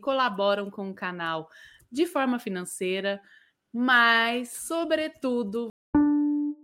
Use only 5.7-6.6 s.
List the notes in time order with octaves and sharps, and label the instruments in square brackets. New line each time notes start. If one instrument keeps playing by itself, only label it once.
[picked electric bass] D4